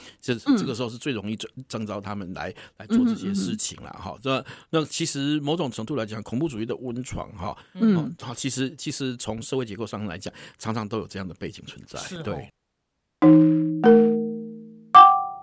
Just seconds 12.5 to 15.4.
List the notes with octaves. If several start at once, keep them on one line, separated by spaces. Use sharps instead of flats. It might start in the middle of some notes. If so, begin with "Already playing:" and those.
E3 D#4
A3 A#4
F#5 G5 D6